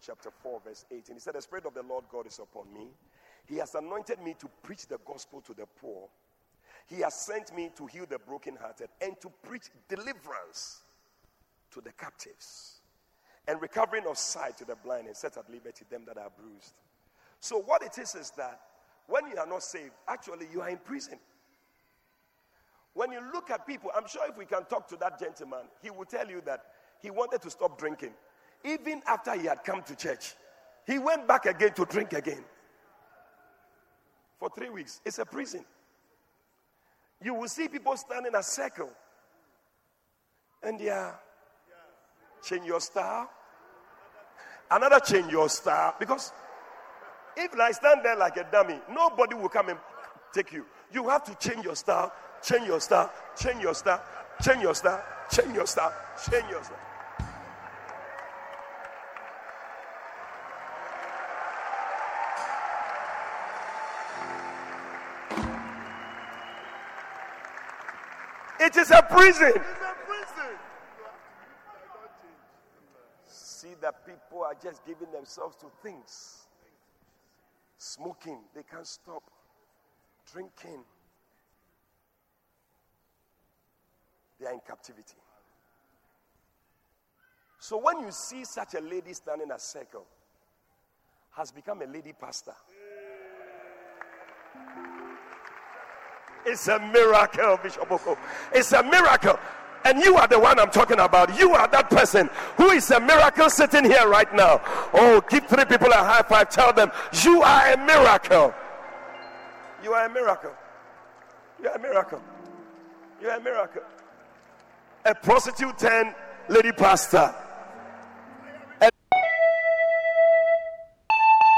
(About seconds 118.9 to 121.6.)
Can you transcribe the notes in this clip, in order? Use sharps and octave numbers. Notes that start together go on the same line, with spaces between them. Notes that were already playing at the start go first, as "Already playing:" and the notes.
F#5
E5
A5
A5